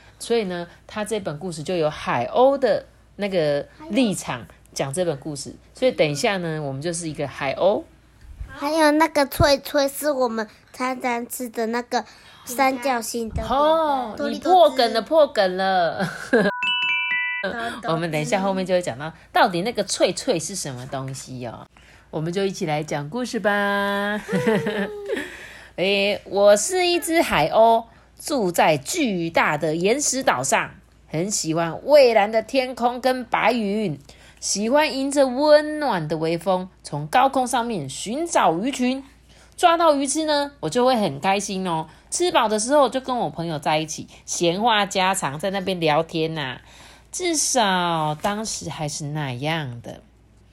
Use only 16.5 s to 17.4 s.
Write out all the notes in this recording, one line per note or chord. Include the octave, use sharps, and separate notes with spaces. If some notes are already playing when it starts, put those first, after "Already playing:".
Already playing: B5 F#6
E7
F#7
E7
D7
B6